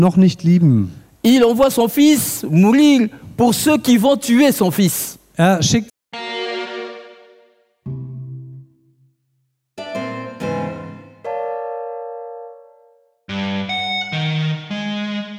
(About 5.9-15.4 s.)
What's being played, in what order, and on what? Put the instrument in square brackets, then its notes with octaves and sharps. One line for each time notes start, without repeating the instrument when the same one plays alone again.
[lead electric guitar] A#3 [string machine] F#4 A#4 D5
[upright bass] C3 E4
[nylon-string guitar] D4 D5 E5
A#2 C4 C5
E2 G#2 C#3 C4 C5
[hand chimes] A#4 C#5 D5 F5 A5
[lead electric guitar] G2
F#5
D#3
G#3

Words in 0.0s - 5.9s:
noch nicht lieben. Il envoie son Fils mourir pour ceux qui vont tuer son Fils. Er schickt